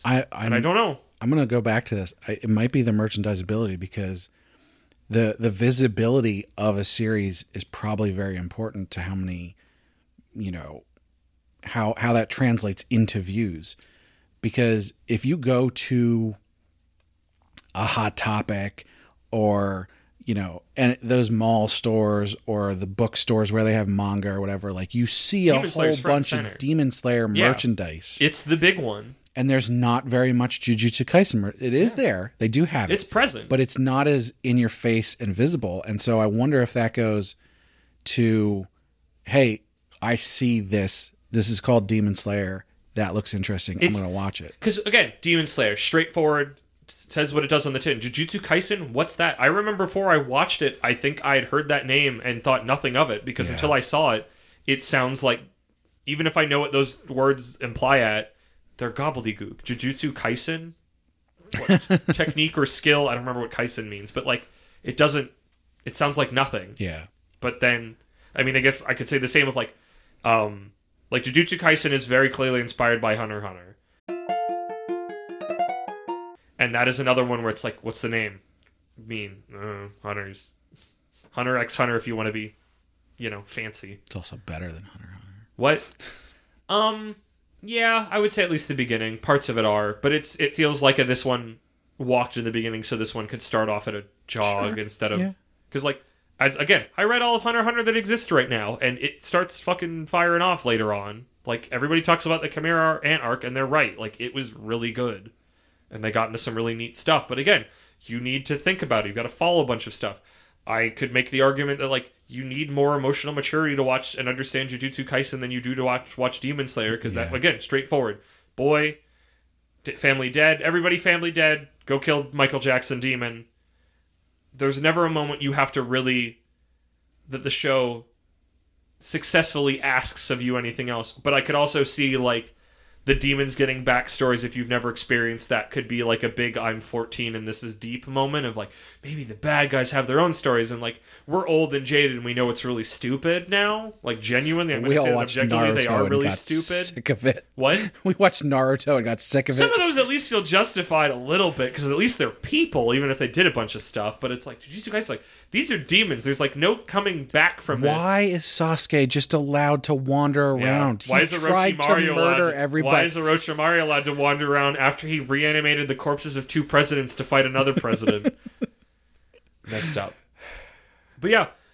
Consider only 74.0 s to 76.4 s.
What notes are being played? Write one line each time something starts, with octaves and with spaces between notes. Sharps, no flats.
F4 E5
A4 F5
F4
A4
F4
G#4
F4
D#5
F4 E5
F5
B4 F#5
G#4 G#5
F4 A#5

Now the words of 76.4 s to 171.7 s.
And that is another one where it's like what's the name mean? Uh, Hunter's Hunter X Hunter if you want to be you know fancy. it's also better than Hunter Hunter. What? Um yeah, I would say at least the beginning. Parts of it are, but it's it feels like a, this one walked in the beginning so this one could start off at a jog Sure, instead of yeah. because like as, again, I read all of Hunter Hunter that exists right now, and it starts fucking firing off later on. Like everybody talks about the Chimera Ant arc, and they're right. Like it was really good, and they got into some really neat stuff. But again, you need to think about it. You've got to follow a bunch of stuff. I could make the argument that like you need more emotional maturity to watch and understand Jujutsu Kaisen than you do to watch watch Demon Slayer because that Yeah. again straightforward. Boy, d- family dead. Everybody family dead. Go kill Michael Jackson demon. There's never a moment you have to really that the show successfully asks of you anything else. But I could also see like the demons getting backstories if you've never experienced that could be like a big I'm 14 and this is deep moment of like maybe the bad guys have their own stories and like we're old and jaded and we know it's really stupid now. Like genuinely, I'm we all say that watched objectively Naruto they are and really got stupid. sick of it. What? We watched Naruto and got sick of Some it. Some of those at least feel justified a little bit because at least they're people, even if they did a bunch of stuff. But it's like, did you guys like these are demons? There's like no coming back from this. Why is Sasuke just allowed to wander Yeah. around? Why he is tried Orochimaru to murder allowed to, everybody. Why is Orochimaru allowed to wander around after he reanimated the corpses of two presidents to fight another president? Messed up. But yeah,